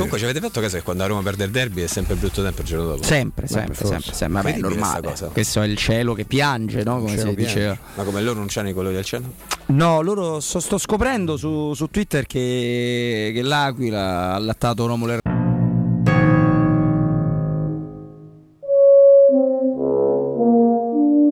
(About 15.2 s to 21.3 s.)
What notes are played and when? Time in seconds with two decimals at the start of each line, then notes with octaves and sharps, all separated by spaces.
15.25 A#1 B2
16.06 G#1 C#5
18.64 C#5
19.30 C4
19.76 C#2
20.36 A#3
20.92 D4